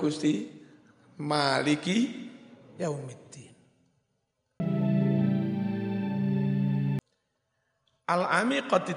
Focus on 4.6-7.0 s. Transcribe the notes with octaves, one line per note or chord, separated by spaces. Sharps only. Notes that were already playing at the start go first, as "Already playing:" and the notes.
Already playing: C#3 E3 G3 E5
A5
A2 G3 G5
A5
C#3 G3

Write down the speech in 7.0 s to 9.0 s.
Al-amiqati